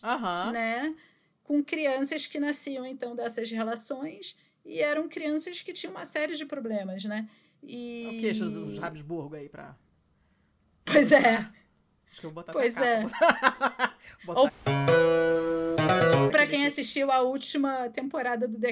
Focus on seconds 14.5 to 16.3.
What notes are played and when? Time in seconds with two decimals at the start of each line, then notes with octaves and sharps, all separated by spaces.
14.66 C#3
14.88 E3
15.78 D#3
15.89 F#3
16.01 E3
16.12 C#3